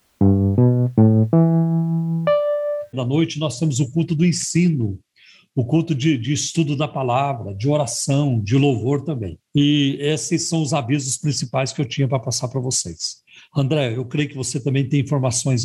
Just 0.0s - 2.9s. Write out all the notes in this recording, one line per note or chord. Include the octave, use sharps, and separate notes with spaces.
G2
B2
A2
E3
D5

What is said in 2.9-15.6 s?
da noite, nós temos o culto do ensino, o culto de, de, estudo da palavra, de oração, de louvor também. E esses são os avisos principais que eu tinha para passar para vocês. André, eu creio que você também tem informações